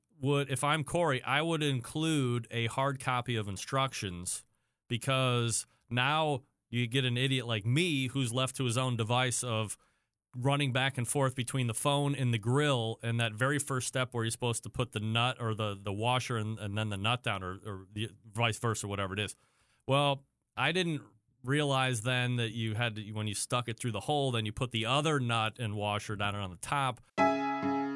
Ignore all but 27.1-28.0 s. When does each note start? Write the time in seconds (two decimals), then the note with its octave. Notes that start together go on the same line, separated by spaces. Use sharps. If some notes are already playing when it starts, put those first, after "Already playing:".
27.18 C#3 E5 G#5
27.62 C#3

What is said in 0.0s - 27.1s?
would if I'm Cory, I would include a hard copy of instructions because now you get an idiot like me who's left to his own device of running back and forth between the phone and the grill and that very first step where you're supposed to put the nut or the, the washer and, and then the nut down or, or the vice versa, whatever it is. Well, I didn't realize then that you had to, when you stuck it through the hole, then you put the other nut and washer down on the top.